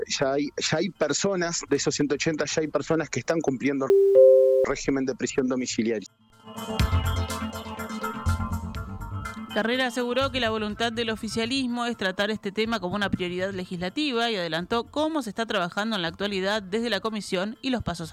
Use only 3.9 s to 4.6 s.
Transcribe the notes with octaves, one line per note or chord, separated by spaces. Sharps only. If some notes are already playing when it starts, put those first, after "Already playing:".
Already playing: G4
C5